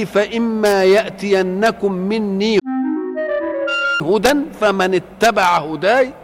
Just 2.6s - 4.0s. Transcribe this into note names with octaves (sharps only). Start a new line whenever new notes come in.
C4
D#4
F#4
D#5
D5
E4
C#5
F6
F6